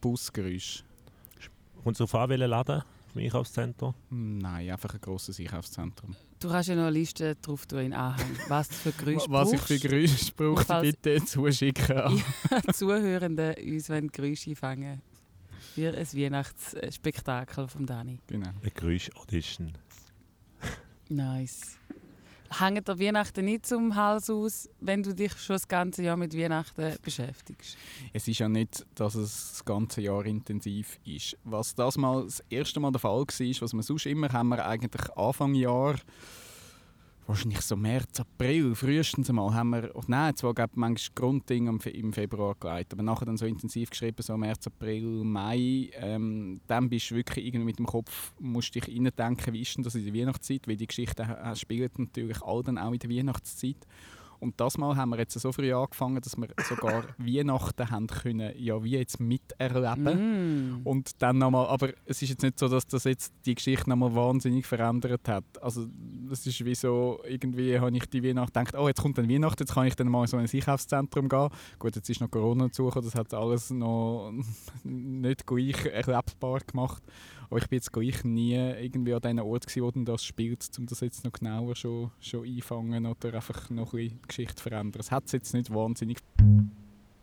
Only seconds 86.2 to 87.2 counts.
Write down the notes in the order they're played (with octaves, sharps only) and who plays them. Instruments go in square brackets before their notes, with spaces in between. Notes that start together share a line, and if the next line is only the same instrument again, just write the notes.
[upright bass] G#2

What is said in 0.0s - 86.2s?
Busgeräusche. Kommt es auf an, welchen Laden? vom Einkaufszentrum? Nein, einfach ein grosses Einkaufszentrum. Du kannst ja noch eine Liste drauf tun in Anhang, was du für Geräusche Was ich für brauchst. Geräusche brauche, Falls- bitte zuschicken. Ja, Zuhörende uns wollen Geräusche einfangen für ein Weihnachtsspektakel von Dani. Genau. Eine Geräusch-Audition. Nice. Hängt der Weihnachten nicht zum Hals aus, wenn du dich schon das ganze Jahr mit Weihnachten beschäftigst? Es ist ja nicht, dass es das ganze Jahr intensiv ist. Was das mal das erste Mal der Fall war, was wir sonst immer haben, wir eigentlich Anfang Jahr, wahrscheinlich so März, April, frühestens einmal, haben wir, oh nein, zwar gab manchmal Grunddinge im Fe- im Februar geleitet, aber nachher dann so intensiv geschrieben, so März, April, Mai, ähm, dann bist du wirklich irgendwie mit dem Kopf, musst dich reindenken, wie ist denn das in der Weihnachtszeit, weil die Geschichten äh, spielen natürlich all dann auch in der Weihnachtszeit. Und das Mal haben wir jetzt so früh angefangen, dass wir sogar Weihnachten haben können, ja, wie jetzt miterleben. Mm. Und dann nochmal, aber es ist jetzt nicht so, dass das jetzt die Geschichte nochmal wahnsinnig verändert hat. Also das ist wie so, irgendwie habe ich die Weihnacht gedacht, oh jetzt kommt dann Weihnachten, jetzt kann ich dann mal so in ein Einkaufszentrum gehen. Gut, jetzt ist noch Corona dazugekommen, das hat alles noch nicht gleich erlebbar gemacht. Aber ich bin jetzt gleich nie irgendwie an diesem Ort gewesen, wo das spielt, um das jetzt noch genauer schon, schon einfangen oder einfach noch ein bisschen Geschichte verändern. Es hat es jetzt nicht wahnsinnig